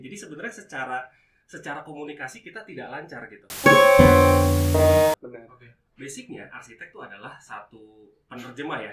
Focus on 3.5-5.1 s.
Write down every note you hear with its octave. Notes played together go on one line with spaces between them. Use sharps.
C4 C#5
F2 D3 B3
D#3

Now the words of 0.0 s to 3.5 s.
Jadi sebenarnya secara secara komunikasi kita tidak lancar gitu.